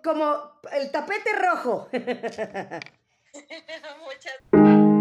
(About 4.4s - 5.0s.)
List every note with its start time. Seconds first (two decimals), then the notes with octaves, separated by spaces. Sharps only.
4.53 D#3 G#3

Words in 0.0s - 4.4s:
Como el tapete rojo. Muchas